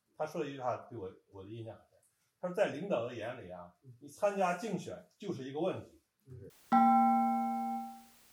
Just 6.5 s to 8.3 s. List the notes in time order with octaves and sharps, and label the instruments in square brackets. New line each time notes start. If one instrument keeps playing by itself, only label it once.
[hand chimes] A#3 G5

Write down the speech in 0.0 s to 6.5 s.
他说了一句话，对我我的印象很深。他说在领导的眼里啊，你参加竞选就是一个问题，